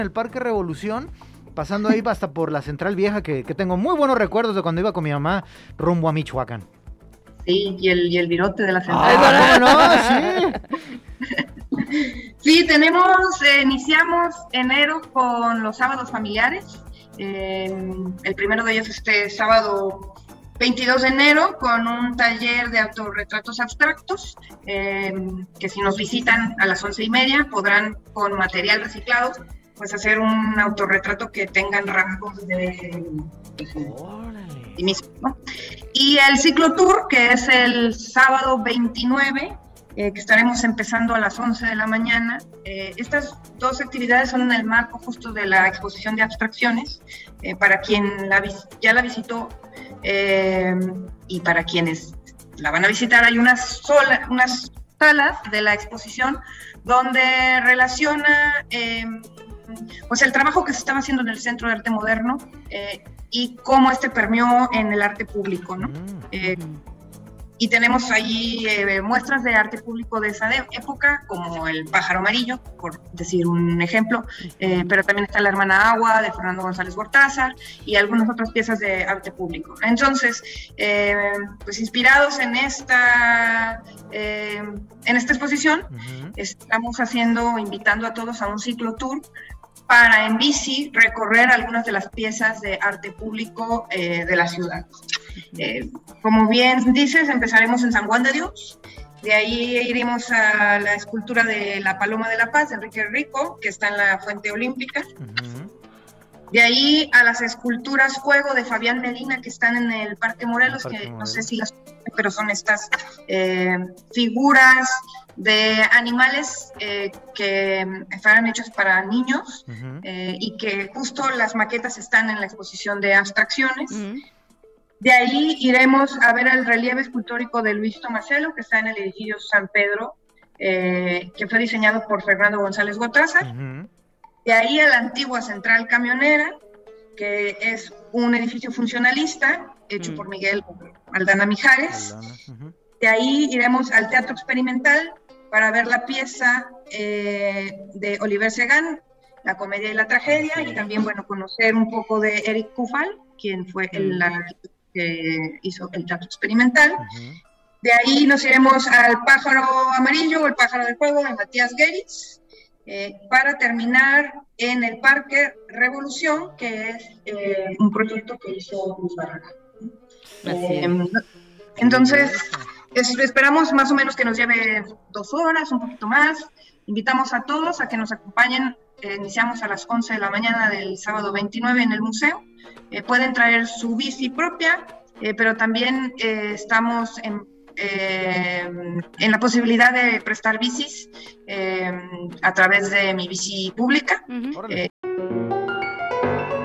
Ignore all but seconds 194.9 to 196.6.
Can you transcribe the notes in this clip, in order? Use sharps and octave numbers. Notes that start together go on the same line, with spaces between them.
F#4
F#3
A#2
G4
F6
C#7
F5
B4
G1
E7
C#5